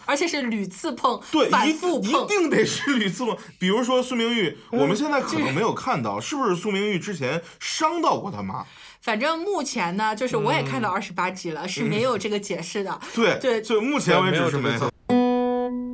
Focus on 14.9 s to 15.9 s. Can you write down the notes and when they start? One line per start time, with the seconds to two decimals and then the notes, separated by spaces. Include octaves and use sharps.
15.09 B3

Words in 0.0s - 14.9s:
而且是屡次碰，对，反一一复碰，定得是屡次碰。比如说苏明玉，我们现在可能没有看到，是不是苏明玉之前伤到过他妈？反正目前呢，就是我也看到二十八集了，是没有这个解释的。对对就目前为止是没有。